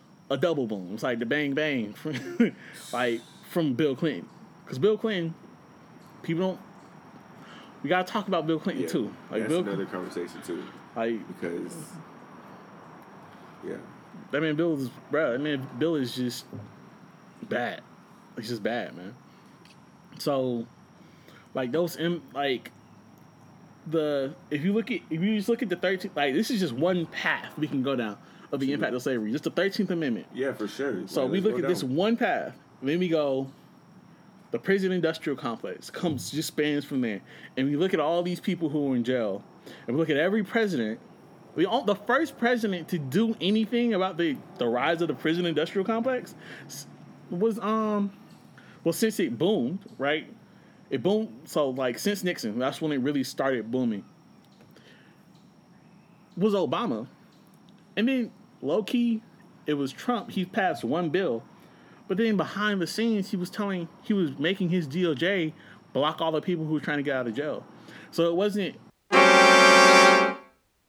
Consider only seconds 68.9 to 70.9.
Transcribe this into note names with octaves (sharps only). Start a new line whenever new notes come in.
F#3 G3 A3 C4 C#4 G4